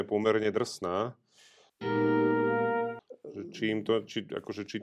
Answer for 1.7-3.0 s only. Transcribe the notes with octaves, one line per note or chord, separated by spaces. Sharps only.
A#2 G#3 B3 D#4 G4 A#4
F5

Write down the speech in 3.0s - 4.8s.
či, im to, či, akože, či